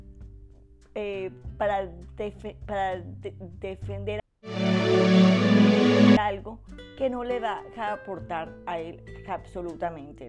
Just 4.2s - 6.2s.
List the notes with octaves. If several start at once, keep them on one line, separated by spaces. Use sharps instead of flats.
A2 F#3 A3 D5
C#5
A2 G#3 B3 D5
C#5